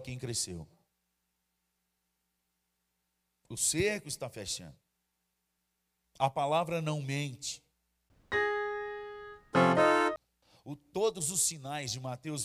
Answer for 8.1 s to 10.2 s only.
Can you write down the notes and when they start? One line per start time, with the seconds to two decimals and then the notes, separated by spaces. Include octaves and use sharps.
8.32 G#4 A#6
9.55 C3 F3 C#4 F4 A4
9.77 D#4 F4 A4 D#5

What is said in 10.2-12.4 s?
O, todos os sinais de Mateus